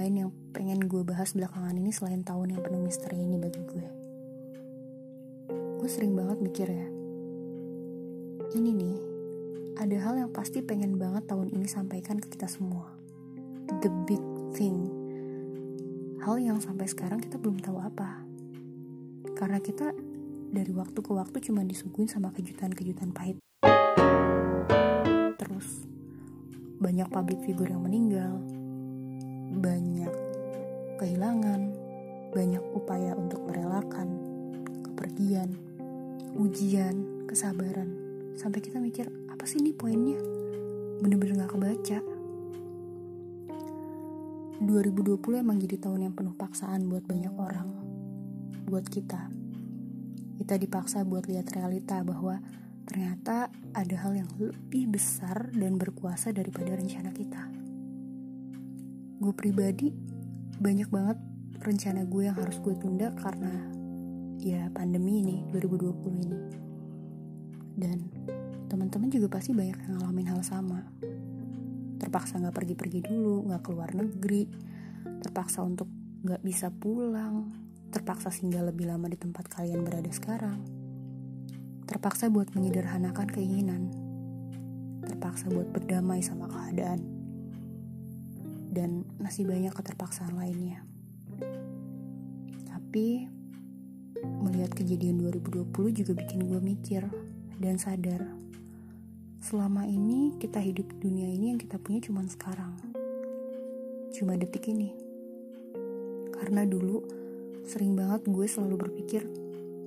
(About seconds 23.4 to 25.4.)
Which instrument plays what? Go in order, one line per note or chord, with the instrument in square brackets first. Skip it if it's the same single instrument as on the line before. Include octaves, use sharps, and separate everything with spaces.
[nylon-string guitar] G4 G#4 D#5 [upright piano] C#5 G#5
[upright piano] E1 [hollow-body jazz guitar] F#3 A#3 C#4
[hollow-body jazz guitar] A3 [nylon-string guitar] B3 D5
[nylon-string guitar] E4 E5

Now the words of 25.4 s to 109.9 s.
terus. Banyak public figure yang meninggal. Banyak kehilangan banyak upaya untuk merelakan bepergian, ujian, kesabaran. Sampai kita mikir, apa sih ini poinnya? Bener-bener gak kebaca. 2020 emang jadi tahun yang penuh paksaan buat banyak orang. Buat kita. Kita dipaksa buat lihat realita bahwa ternyata ada hal yang lebih besar dan berkuasa daripada rencana kita. Gue pribadi banyak banget rencana gue yang harus gue tunda karena ya pandemi ini 2020 ini. Dan teman-teman juga pasti banyak yang ngalamin hal sama. Terpaksa nggak pergi-pergi dulu nggak keluar negeri terpaksa untuk nggak bisa pulang terpaksa singgah lebih lama di tempat kalian berada sekarang terpaksa buat menyederhanakan keinginan terpaksa buat berdamai sama keadaan dan masih banyak keterpaksaan lainnya. Tapi melihat kejadian 2020 juga bikin gue mikir dan sadar. Selama ini kita hidup di dunia ini yang kita punya cuma sekarang. Cuma detik ini. Karena dulu sering banget gue selalu berpikir